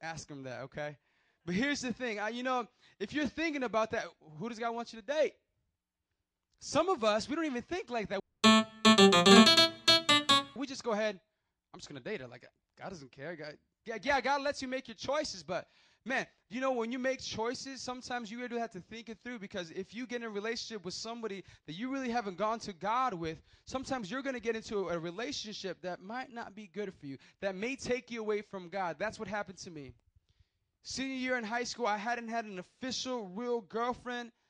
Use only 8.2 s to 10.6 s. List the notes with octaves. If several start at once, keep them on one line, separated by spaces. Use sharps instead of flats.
A3
A3
G3
F3
G3
A#3
A3
E4
E4
E4
D4
C#4